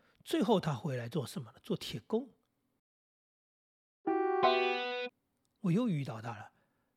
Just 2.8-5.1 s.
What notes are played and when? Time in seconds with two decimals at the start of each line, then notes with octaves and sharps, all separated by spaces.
4.07 E4 F#4 G4
4.43 B3 E5 F#5 C6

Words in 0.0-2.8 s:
最后他回来做什么呢？做铁工。